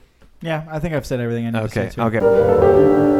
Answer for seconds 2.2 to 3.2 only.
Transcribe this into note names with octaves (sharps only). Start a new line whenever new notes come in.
G3 A#4
D#2 B4
A4
D#2 G4
D3
D3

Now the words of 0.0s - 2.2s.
yeah, I think I've said everything I need to Okay, say. too. okay.